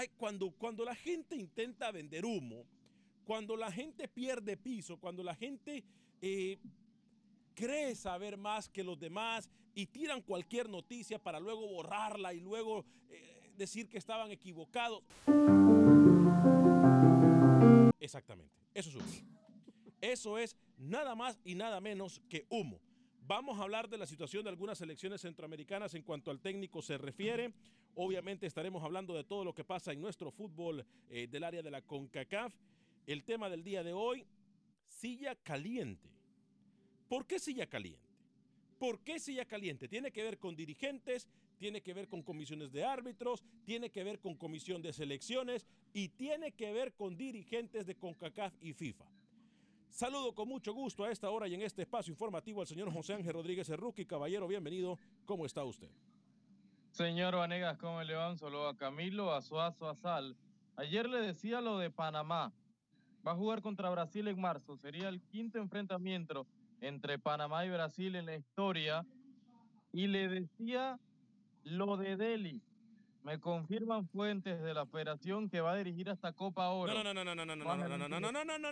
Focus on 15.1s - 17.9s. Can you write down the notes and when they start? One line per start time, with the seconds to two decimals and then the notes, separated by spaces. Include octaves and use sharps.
15.27 D4
15.47 G2
15.67 A3
15.86 D3
16.05 F3
16.24 F4
16.44 C4
16.64 F4
16.83 C3
17.02 E3
17.22 E3
17.41 C3
17.61 A#3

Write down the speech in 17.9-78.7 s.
Exactamente, eso es. Eso es nada más y nada menos que humo. Vamos a hablar de la situación de algunas selecciones centroamericanas en cuanto al técnico se refiere. Obviamente estaremos hablando de todo lo que pasa en nuestro fútbol eh, del área de la CONCACAF. El tema del día de hoy, silla caliente. ¿Por qué silla caliente? ¿Por qué silla caliente? Tiene que ver con dirigentes, tiene que ver con comisiones de árbitros, tiene que ver con comisión de selecciones y tiene que ver con dirigentes de CONCACAF y FIFA. Saludo con mucho gusto a esta hora y en este espacio informativo al señor José Ángel Rodríguez Erruqui. Caballero, bienvenido. ¿Cómo está usted? Señor Vanegas, ¿cómo le va? Un saludo a Camilo, a Suazo, a Sal. Ayer le decía lo de Panamá. Va a jugar contra Brasil en marzo. Sería el quinto enfrentamiento entre Panamá y Brasil en la historia y le decía lo de Delhi. Me confirman fuentes de la federación que va a dirigir hasta Copa Oro. No, no, no, no, no, no, no, no, no, no, no, no, no, no, no,